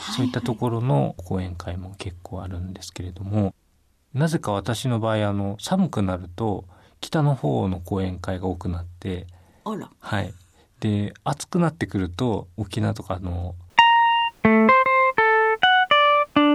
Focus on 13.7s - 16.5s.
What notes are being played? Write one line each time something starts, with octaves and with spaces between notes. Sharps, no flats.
A#5
A3
C5
C5
A4
F#5
D5
D4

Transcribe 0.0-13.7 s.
そういったところの講演会も結構あるんですけれども、なぜか私の場合、あの、寒くなると、北の方の講演会が多くなって、あら。はい。で、暑くなってくると、沖縄とかの